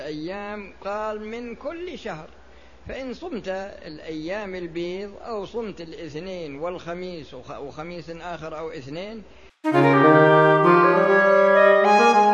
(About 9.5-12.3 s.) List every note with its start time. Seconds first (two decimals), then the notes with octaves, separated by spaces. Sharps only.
9.64 D#4
9.73 C#3 F4
9.83 A#4
9.93 G4
10.03 D#3
10.63 F3 F4
10.74 G4
10.84 C#5
10.94 G3
11.08 G3
11.54 D#5
11.83 G#3 G#5
11.99 A#3
12.14 G#3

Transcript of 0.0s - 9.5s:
أيام قال من كل شهر. فإن صمت الأيام البيض أو صمت الاثنين والخميس وخميس آخر أو اثنين